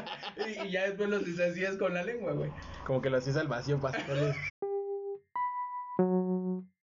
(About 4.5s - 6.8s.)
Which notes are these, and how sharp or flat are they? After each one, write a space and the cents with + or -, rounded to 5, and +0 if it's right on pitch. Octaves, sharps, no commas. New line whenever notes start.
G4 +30
B5 +0
F#3 -10